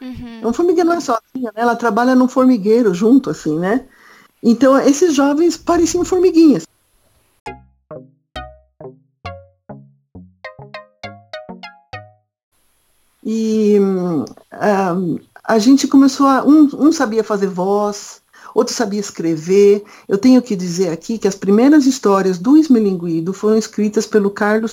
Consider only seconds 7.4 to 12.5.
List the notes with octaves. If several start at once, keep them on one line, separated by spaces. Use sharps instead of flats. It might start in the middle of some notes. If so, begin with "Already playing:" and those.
C2 F5 G#5
C3 D#3
C2 D#5 F#5
C3 D#3
F#2 C#5 F5
C#3 G#3
F#2
C5 D#5
C#3 G#3
C5 D#5
G#2 C#5 F5
D#5 F#5
F#3 A#3
F5 G#5
G#2 D#5 F#5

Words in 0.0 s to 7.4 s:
Uhum. Uma formiga não é sozinha, né? Ela trabalha num formigueiro junto, assim, né? Então, esses jovens pareciam formiguinhas.